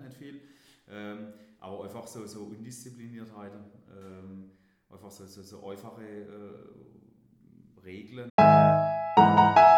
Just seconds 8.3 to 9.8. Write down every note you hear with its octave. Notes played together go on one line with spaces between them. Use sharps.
G#2 D#3 E5 G#5
G#2 E3 F#5 A#5
F#5 A#5
E5 G#5